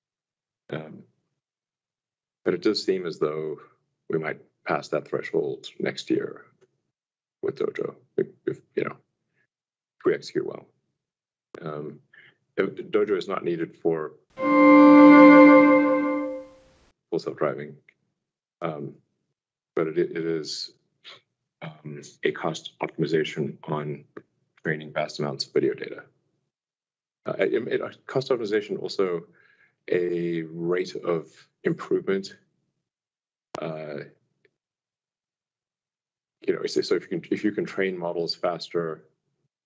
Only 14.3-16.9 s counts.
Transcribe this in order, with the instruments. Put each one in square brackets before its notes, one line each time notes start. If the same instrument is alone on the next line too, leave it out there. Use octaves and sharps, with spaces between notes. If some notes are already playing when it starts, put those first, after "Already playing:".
[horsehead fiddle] D4 C5